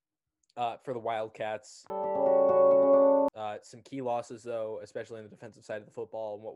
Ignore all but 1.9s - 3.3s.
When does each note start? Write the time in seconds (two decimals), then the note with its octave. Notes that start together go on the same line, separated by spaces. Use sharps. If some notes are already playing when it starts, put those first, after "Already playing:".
Already playing: G3 A4
2.03 G4
2.15 C#3
2.26 F#4
2.49 C#3 F#4
2.71 F#4
2.82 C#3
2.93 D4